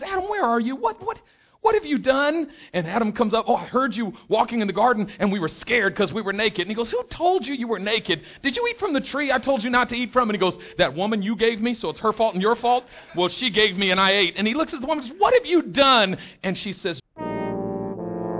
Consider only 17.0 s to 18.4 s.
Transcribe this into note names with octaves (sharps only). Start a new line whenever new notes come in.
A#1 A2 G3 D#4
A#1 A2 F3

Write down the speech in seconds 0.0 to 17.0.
Adam, where are you? What, what, What have you done? And Adam comes up, Oh, I heard you walking in the garden, and we were scared because we were naked. And he goes, Who told you you were naked? Did you eat from the tree I told you not to eat from? And he goes, That woman you gave me, so it's her fault and your fault? Well, she gave me and I ate. And he looks at the woman and says, What have you done? And she says,